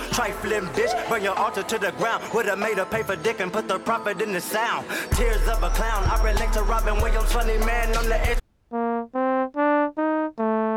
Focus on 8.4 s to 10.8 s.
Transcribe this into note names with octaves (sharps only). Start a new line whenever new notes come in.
A#3
C4
D4
D#4
A3